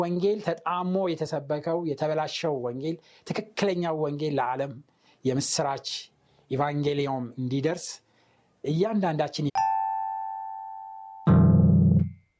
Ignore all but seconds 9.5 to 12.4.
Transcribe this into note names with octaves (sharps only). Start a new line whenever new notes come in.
G5 A5
F#2 B2 D#3 F3 G3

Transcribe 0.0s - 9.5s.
ወንጌል ተጣሞ የተሰበከው የተበላሸው ወንጌል ትክክለኛው ወንጌል ለዓለም የምስራች ኢቫንጌሊዮም እንዲደርስ እያንዳንዳችን